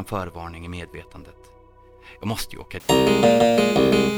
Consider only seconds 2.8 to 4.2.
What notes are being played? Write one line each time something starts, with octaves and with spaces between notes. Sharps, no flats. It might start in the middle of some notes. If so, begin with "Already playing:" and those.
C2 A#5
G#3
A#2
A#2
G#3
C2
G#3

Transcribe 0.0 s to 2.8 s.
förvarning i medvetandet. Jag måste ju åka